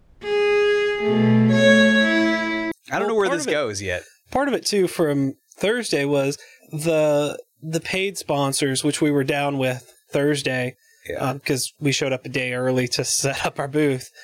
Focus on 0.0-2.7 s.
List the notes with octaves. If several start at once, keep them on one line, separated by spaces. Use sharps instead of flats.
G#4
B2 A3
A3 C#5
E4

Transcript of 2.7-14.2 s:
I don't Well, know where this it- goes yet. Part of it too from Thursday was the the paid sponsors, which we were down with Thursday Yeah. because we showed up a day early to set up our booth.